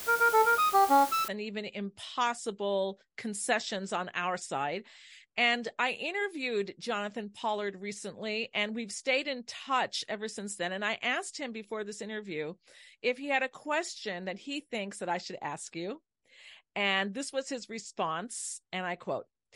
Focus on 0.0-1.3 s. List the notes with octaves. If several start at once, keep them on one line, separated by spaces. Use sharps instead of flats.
A#4
A#4
A4
A#4
D#6
G4
C#4
E6